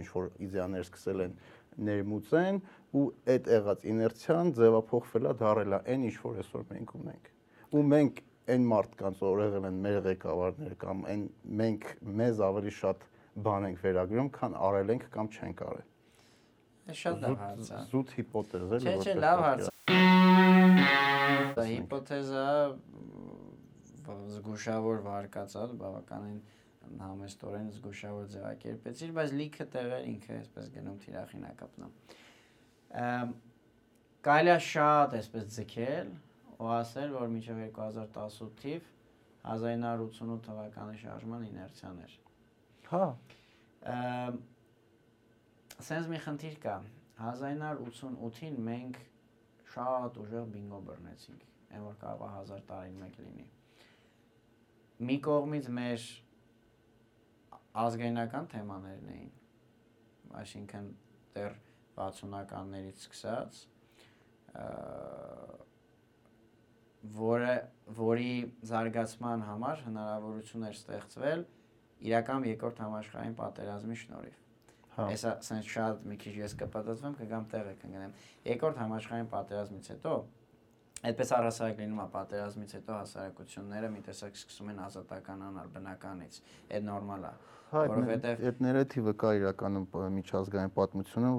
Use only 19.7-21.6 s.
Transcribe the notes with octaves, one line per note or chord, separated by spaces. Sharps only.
F#3
C#3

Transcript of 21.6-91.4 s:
է, հիպոթեզը զգուշավոր վարկածած, բավականին համեստորեն զգուշավոր ձևակերպեցիր, բայց լիքը տեղեր ինքը այսպես գնում թիրախին ակապնա։ Կարելի է շատ այսպես ձգել ու ասել, որ մինչև 2018 թիվ 1988 թվականի շարժման իներցիան էր։ Հա։ Սենց մի խնդիր կա։ 1988-ին մենք շատ ուժեղ բինգո բռնեցինք, այն որ կարող է 1000 տարին մեկ լինի մի կողմից մեր ազգայնական թեմաներն էին այսինքն դեռ 60-ականներից սկսած որը որի զարգացման համար հնարավորություն էր ստեղծվել իրական երկրորդ համաշխարհային պատերազմի շնորհիվ։ Հա։ Հեսա սենց շատ մի քիչ ես կպատասխանեմ, կգամ տեղը կընկնեմ։ Երկրորդ համաշխարհային պատերազմից հետո Այդպես առհասարակ լինում է պատերազմից հետո հասարակությունները մի տեսակ սկսում են ազատականանալ բնականից։ Այդ նորմալ է։ Հա, որովհետև այդ նարատիվը կա իրականում միջազգային պատմությունում,